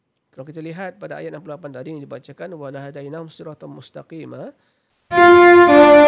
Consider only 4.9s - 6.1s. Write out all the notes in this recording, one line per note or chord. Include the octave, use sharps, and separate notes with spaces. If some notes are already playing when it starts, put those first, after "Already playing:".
F4
D4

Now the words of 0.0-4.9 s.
kalau kita lihat pada ayat 68 tadi yang dibacakan wala hadainahum siratan mustaqima